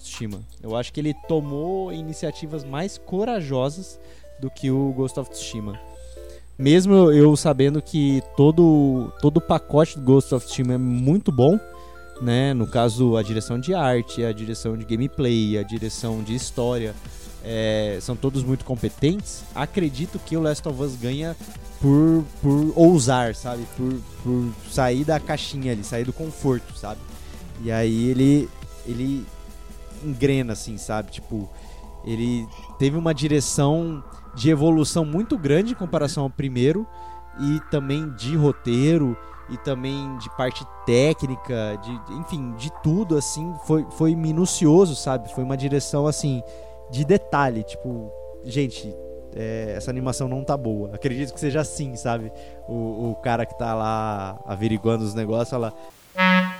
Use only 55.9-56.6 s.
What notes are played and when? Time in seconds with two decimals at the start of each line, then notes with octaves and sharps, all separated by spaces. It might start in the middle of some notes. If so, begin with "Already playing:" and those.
56.17 F#3